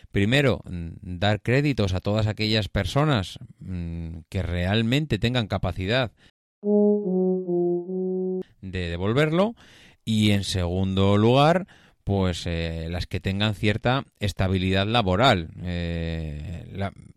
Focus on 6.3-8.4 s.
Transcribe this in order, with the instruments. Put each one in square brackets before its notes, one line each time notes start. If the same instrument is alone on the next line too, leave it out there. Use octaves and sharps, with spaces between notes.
[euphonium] G#3
F#3
F3
F#3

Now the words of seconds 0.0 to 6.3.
primero mm, dar créditos a todas aquellas personas mm, que realmente tengan capacidad